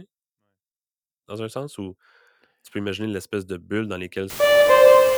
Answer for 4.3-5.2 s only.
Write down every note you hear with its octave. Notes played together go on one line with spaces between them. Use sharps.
D5
C5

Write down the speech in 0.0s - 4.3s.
sais? Dans un sens où tu peux imaginer l'espèce de bulle dans lesquelles